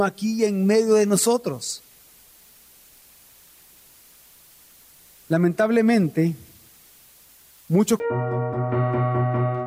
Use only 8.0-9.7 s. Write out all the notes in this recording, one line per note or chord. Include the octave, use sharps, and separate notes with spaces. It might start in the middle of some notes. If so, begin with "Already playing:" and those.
Already playing: A#4
B2
B2
B2
B2
B2
B2
B2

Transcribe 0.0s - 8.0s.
aquí en medio de nosotros. Lamentablemente, Muchos